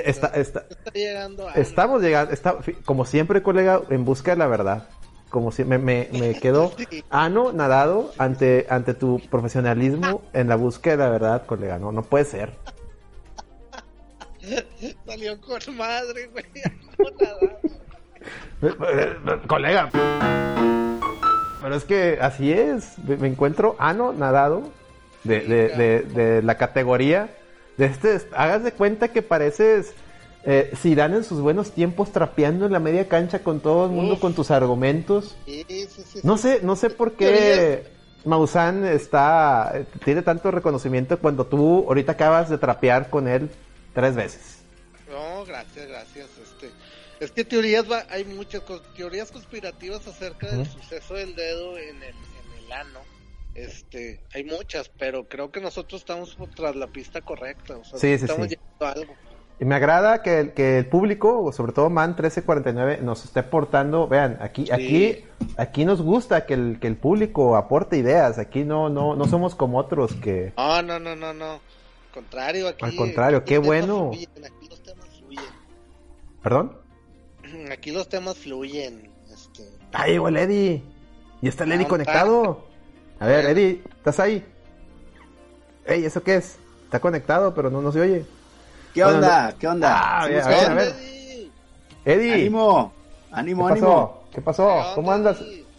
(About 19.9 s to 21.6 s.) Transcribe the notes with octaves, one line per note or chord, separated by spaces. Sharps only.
D3
C#2
A#2
C#6
E6